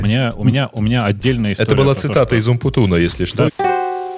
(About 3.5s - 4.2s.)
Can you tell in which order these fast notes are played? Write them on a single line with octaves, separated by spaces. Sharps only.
G4 F#4 C5